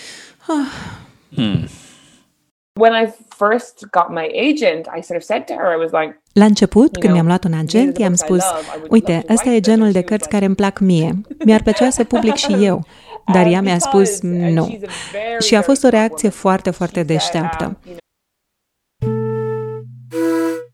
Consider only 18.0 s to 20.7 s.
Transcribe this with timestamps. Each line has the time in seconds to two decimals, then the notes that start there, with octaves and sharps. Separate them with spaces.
19.02 B2 A3 A4
20.13 E4 B4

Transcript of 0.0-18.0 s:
Ah. Hmm. When I first got my agent, I sort of said to her, I was like, la început, când mi-am luat un agent, i-am spus, uite, ăsta e genul de cărți care îmi plac mie. Mi-ar plăcea să public și eu. Dar ea mi-a spus nu. Și a fost o reacție foarte, foarte deșteaptă.